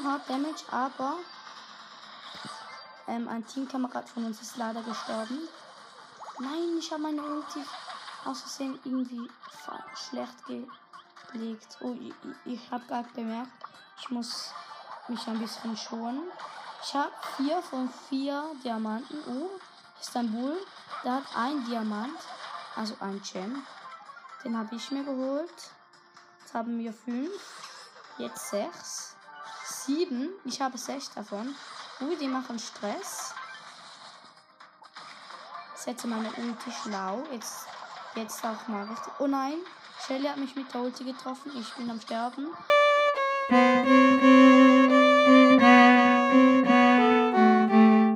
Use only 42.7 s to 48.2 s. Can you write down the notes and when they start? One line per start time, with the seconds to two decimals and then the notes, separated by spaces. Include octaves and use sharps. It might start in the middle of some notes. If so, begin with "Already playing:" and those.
Already playing: D5
43.16 C#5
43.51 B3 C5
43.86 C4 C#5
44.21 C4 C#5
44.91 D5
45.26 C4
45.60 B3 C#5
45.96 C#5
46.30 C4
46.66 B3 C#5
47.01 A4
47.35 A3 F#4
47.70 A3 G4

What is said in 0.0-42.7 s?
hart Damage, aber ähm, ein Teamkamerad von uns ist leider gestorben. Nein, ich habe meine Ulti aus Versehen irgendwie schlecht gelegt. Oh, ich, ich habe gerade bemerkt, ich muss mich ein bisschen schonen. Ich habe vier von vier Diamanten. Oh, Istanbul, der hat ein Diamant, also ein Gem. Den habe ich mir geholt. Jetzt haben wir fünf. Jetzt sechs. Sieben. Ich habe sechs davon. Ui, die machen Stress. Setze meine Ulti schlau. Jetzt, jetzt auch mal richtig. Oh nein. Shelly hat mich mit der Ulti getroffen. Ich bin am Sterben.